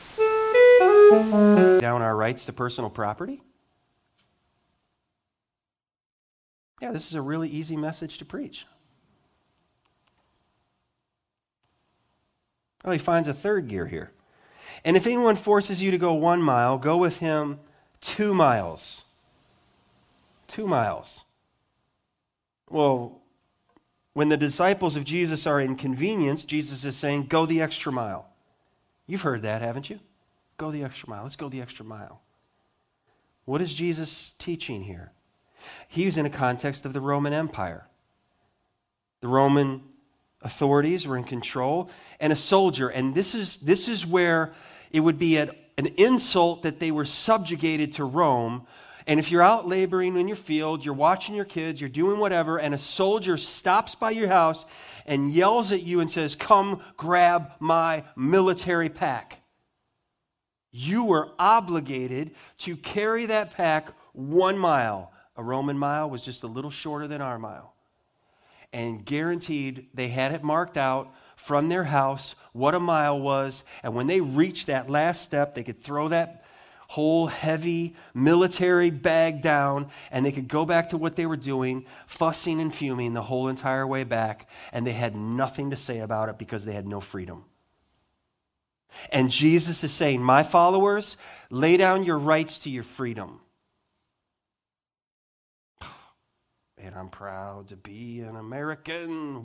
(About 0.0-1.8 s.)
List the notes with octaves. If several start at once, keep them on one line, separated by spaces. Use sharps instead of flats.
A4
B4
F#4
G#4
A3
G#3
F#3